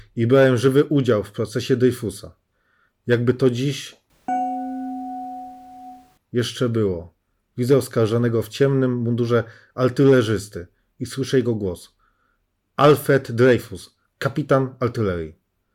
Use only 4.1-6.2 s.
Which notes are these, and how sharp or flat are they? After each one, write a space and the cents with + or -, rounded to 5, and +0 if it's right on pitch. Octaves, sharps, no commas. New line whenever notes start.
C4 +0 F#5 +0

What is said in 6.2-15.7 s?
jeszcze było. Widzę oskarżonego w ciemnym mundurze artylerzysty i słyszę jego głos. Alfred Dreyfus, kapitan artylerii.